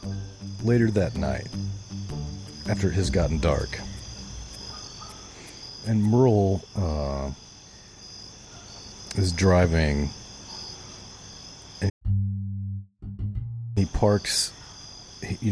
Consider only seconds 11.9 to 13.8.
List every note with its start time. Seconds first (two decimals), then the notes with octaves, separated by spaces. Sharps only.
12.05 G2
13.02 G2
13.19 G#2
13.35 A#2